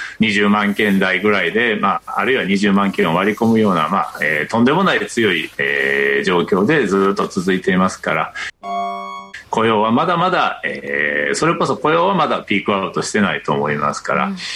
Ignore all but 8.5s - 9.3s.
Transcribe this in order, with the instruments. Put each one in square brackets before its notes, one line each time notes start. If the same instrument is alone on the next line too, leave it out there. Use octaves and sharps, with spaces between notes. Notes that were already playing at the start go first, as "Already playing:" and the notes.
[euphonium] G3 [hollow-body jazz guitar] F5 [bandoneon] C#6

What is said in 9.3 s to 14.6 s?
雇用はまだまだ、えー、それこそ雇用はまだピークアウトしてないと思いますから、うん、